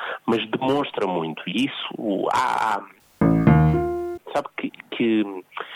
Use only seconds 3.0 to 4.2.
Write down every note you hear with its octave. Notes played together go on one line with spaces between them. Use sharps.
A1
D#2
F4